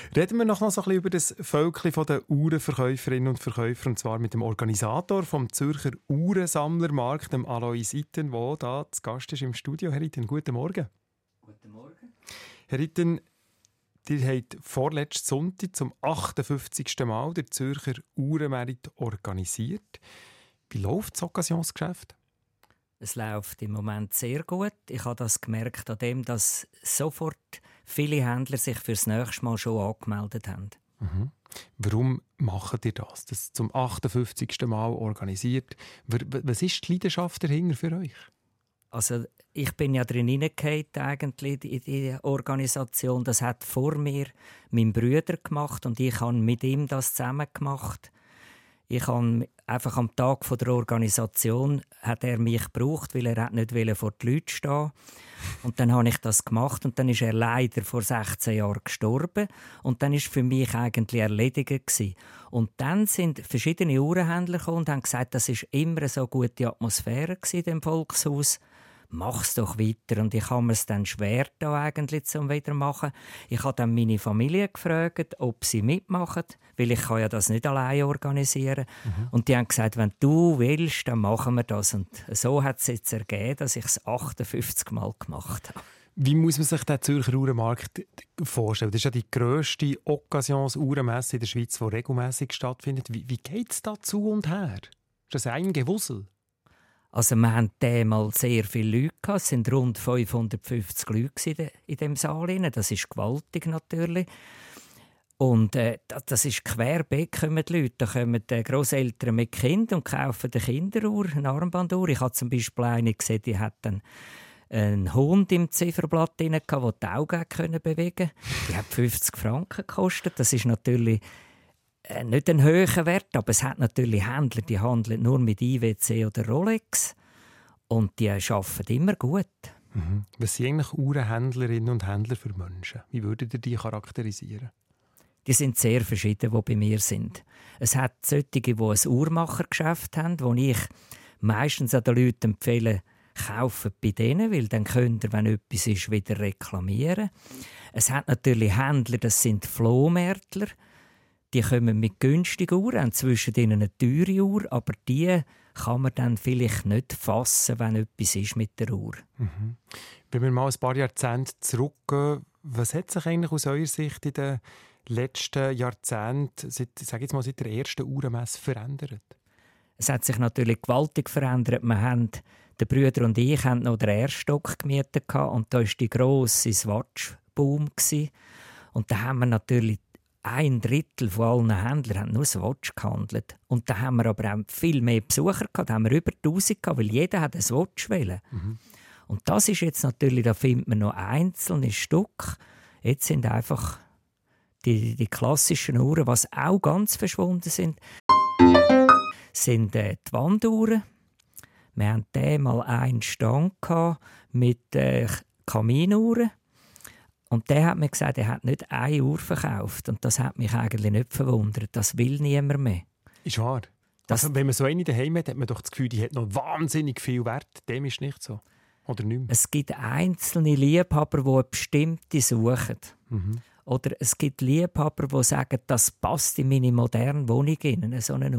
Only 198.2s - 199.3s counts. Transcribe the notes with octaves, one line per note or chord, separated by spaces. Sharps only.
C6
F2
D5
C4
D#6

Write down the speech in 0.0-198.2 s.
Reden wir noch mal so ein bisschen über das Völkchen der Uhrenverkäuferinnen und Verkäufer, und zwar mit dem Organisator vom Zürcher Uhrensammlermarkt, dem Alois Itten, der da zu Gast ist im Studio. Herr Itten, guten Morgen. Guten Morgen. Herr Itten, Ihr habt vorletzten Sonntag zum 58. Mal der Zürcher Uhrenmerit organisiert. Wie läuft das Occasionsgeschäft? Es läuft im Moment sehr gut. Ich habe das gemerkt an dem, dass sofort viele Händler sich fürs nächste Mal schon angemeldet haben. Mhm. Warum macht ihr das? Das zum 58. Mal organisiert. Was ist die Leidenschaft dahinter für euch? Also ich bin ja drin hineingefallen, eigentlich in die Organisation. Das hat vor mir mein Bruder gemacht und ich habe mit ihm das zusammen gemacht. Ich habe einfach am Tag der Organisation hat er mich gebraucht, weil er nicht vor die Leute stehen Und dann habe ich das gemacht und dann ist er leider vor 16 Jahren gestorben und dann ist für mich eigentlich erledigt gewesen. Und dann sind verschiedene Uhrenhändler gekommen und haben gesagt, das ist immer so gute Atmosphäre in dem Volkshaus mach's doch weiter. Und ich habe mir es dann schwer da eigentlich zum machen. Ich habe dann meine Familie gefragt, ob sie mitmachen, weil ich kann ja das nicht alleine organisieren. Mhm. Und die haben gesagt, wenn du willst, dann machen wir das. Und so hat es jetzt ergeben, dass ich es 58 Mal gemacht habe. Wie muss man sich den Zürcher Uhrenmarkt vorstellen? Das ist ja die grösste Occasions-Uhrenmesse in der Schweiz, die regelmäßig stattfindet. Wie, wie geht es da zu und her? Ist das ein Gewusel? Also wir hatten damals sehr viele Leute. Gehabt. Es waren rund 550 Leute in dem Saal. Das ist gewaltig natürlich. Und äh, das ist querbeet kommen die Leute. Da kommen die Grosseltern mit Kindern und kaufen eine Kinderuhr, eine Armbanduhr. Ich habe zum Beispiel eine gesehen, die hat dann einen Hund im Zifferblatt drin, der die Augen bewegen konnte. Die hat 50 Franken gekostet. Das ist natürlich nicht ein hoher Wert, aber es hat natürlich Händler, die handeln nur mit IWC oder Rolex und die arbeiten immer gut. Mhm. Was sind eigentlich Uhrenhändlerinnen und Händler für Menschen? Wie würdet ihr die charakterisieren? Die sind sehr verschieden, die bei mir sind. Es hat solche, die ein Uhrmachergeschäft haben, wo ich meistens an den Leuten empfehle, kaufen bei denen, weil dann könnt ihr, wenn etwas ist, wieder reklamieren. Es hat natürlich Händler, das sind Flohmärtler, die kommen mit günstigen Uhren, haben zwischen ihnen eine teure Uhr, aber die kann man dann vielleicht nicht fassen, wenn etwas ist mit der Uhr. Mhm. Wenn wir mal ein paar Jahrzehnte zurückgehen, was hat sich eigentlich aus eurer Sicht in den letzten Jahrzehnten, seit, sag jetzt mal, seit der ersten Uhrenmesse verändert? Es hat sich natürlich gewaltig verändert. Wir haben, der Brüder und ich haben noch den Erststock gemietet und da war die grosse Swatch-Boom. Und da haben wir natürlich ein Drittel von allen Händlern haben nur Swatch gehandelt. Und da haben wir aber auch viel mehr Besucher gehabt. Da haben wir über 1000 gehabt, weil jeder hat ein Swatch wählen. Mhm. Und das ist jetzt natürlich, da findet man noch einzelne Stück. Jetzt sind einfach die, die klassischen Uhren, was auch ganz verschwunden sind,